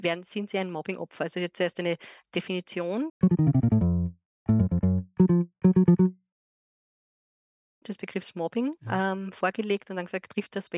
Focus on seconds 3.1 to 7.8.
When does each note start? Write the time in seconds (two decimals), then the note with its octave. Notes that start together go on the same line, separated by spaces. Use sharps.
3.23 F#3
3.31 F3
3.39 D#3
3.47 C#3
3.54 C3
3.63 A#2
3.72 A2
3.81 F2
4.49 A2
4.59 F#2
4.71 F2
4.83 F#2
5.20 F#3
5.29 F3
5.64 F#3
5.76 F#3
5.88 F3
5.99 F#3